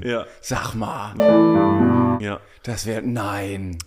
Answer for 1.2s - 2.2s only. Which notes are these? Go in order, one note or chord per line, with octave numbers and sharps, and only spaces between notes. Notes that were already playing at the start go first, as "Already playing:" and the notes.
Already playing: A3 D5
E3
G2
B2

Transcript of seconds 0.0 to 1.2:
Ja. Sag mal.